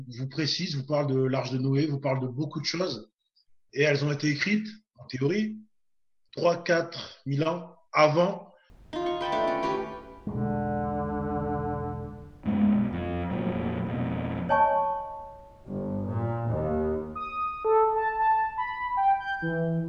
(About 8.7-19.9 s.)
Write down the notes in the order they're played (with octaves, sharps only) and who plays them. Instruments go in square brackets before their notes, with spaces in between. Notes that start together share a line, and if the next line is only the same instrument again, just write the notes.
[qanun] D#4 F4
C#6
B4 G5 A5 B5
A3 D4 C#5
C#4
G4 B4 C#5 G5
[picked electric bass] E1 B1 G#3 [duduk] D3
[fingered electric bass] F#2 G#3 A#3 B3
B1
F2
F1 F2 A#2 F#3
F2 B2
[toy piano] C#5 D#5 G#5 A5 C#6
[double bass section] G1
A#2
D#2
[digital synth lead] D#6
A4
A5
A5
B5
G5
G6
E3